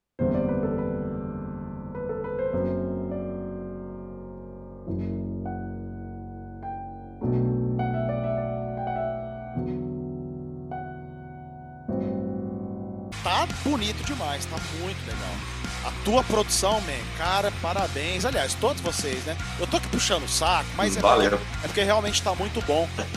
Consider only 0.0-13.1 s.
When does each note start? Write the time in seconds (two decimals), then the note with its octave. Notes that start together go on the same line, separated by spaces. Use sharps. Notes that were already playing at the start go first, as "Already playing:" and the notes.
0.19 F#1 E2 D3 G3 C4 C5
0.34 D5
0.49 B4
0.63 A4
0.78 B4
1.95 B4
2.09 A4
2.24 B4
2.39 C5
2.53 F#1 F#2 F#3 C4
3.11 D5
4.87 F#1 F#2 E3
5.46 F#5
6.63 G5
7.21 B1 B2 F#3 A3 D4
7.79 F#5
7.94 E5
8.09 D5
8.24 E5
8.37 D5
8.77 G5
8.87 F#5
8.96 E5
9.55 E2 D3 F#3
10.71 F#5
11.88 A1 G2 F#3 C4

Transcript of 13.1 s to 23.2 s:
Tá bonito demais, tá muito legal. A tua produção, man, cara, parabéns. Aliás, todos vocês, né? Eu tô aqui puxando o saco, mas é Valeu. porque, é porque realmente tá muito bom.